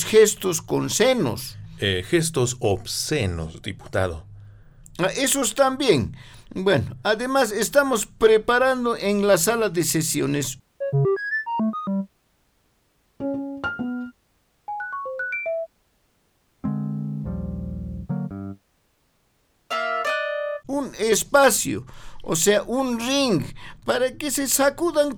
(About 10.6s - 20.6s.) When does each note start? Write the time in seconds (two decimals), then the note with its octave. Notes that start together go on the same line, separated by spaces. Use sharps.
10.80 C#5
10.93 C#3
11.05 G4
11.16 G#6
11.31 A6
11.46 A#5
11.60 A3
11.73 D#6
11.87 G3
13.20 C#4
13.34 C#4
13.64 F6
13.79 B3
14.68 G#5
14.80 F#6
14.93 C#6
15.05 C5
15.19 F#6
15.32 D7
15.46 E5
16.64 D3 F3 G#3 C4
17.24 A#1 D#2 F3 G3
18.09 D3 F#3 A#3
18.31 G2
19.71 A#3 F4 E5 F5
20.05 D5 D#5 F#6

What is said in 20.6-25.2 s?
un espacio, o sea, un ring, para que se sacudan